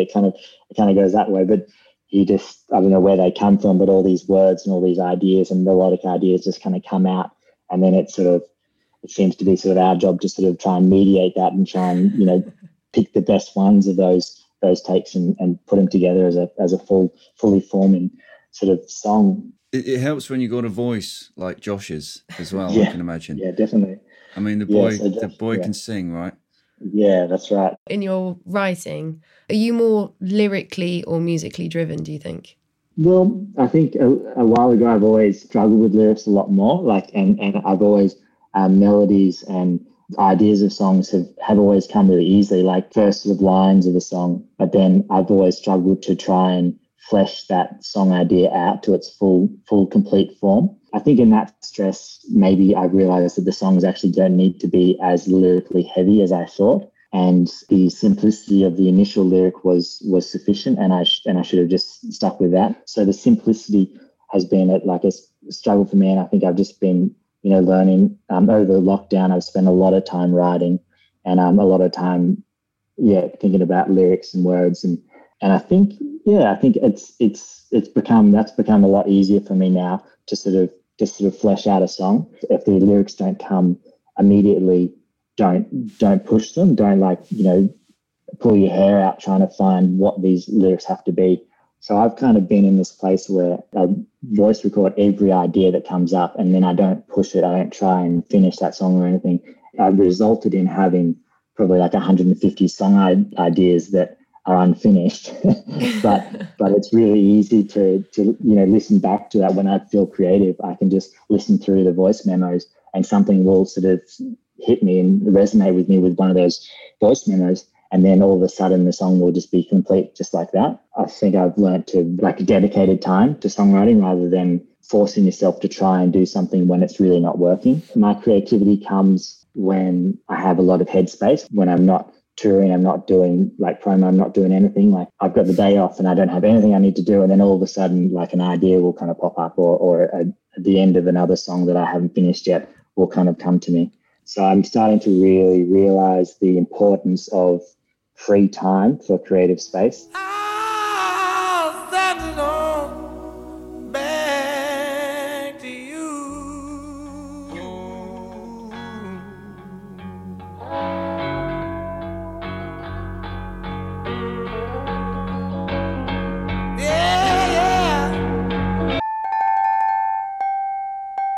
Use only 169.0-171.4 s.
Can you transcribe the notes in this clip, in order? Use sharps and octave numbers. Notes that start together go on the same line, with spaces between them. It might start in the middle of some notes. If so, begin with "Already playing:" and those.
Already playing: A5
G5
A5
G5
A5
G5
A5
G5
A5
G5
G5
G5